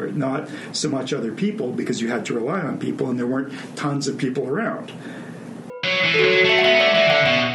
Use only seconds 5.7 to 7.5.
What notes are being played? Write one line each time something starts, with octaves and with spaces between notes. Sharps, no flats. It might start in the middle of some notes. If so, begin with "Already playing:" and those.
Already playing: B4
F#3
E3
A4
F#4
F#3
F#4
A3 E5
F#5
B3 E5
B3
A3 D5
E3 E5
D3 F#5
B2 F#5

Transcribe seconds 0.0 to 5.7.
were, not so much other people, because you had to rely on people, and there weren't tons of people around.